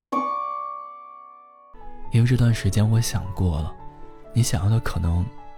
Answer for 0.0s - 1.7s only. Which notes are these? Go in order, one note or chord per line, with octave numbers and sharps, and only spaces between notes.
D5 C#6 D6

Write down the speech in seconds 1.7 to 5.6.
因为这段时间我想过了。”你想要的可能